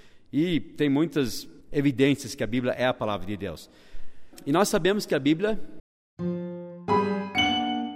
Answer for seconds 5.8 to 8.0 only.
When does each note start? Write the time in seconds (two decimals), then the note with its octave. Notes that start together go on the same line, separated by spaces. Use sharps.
6.19 F3
6.88 G3 G#4 G#5 B5
7.35 A#3 D4 F#5 C#7 F#7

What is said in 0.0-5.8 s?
E tem muitas evidências que a Bíblia é a palavra de Deus. E nós sabemos que a Bíblia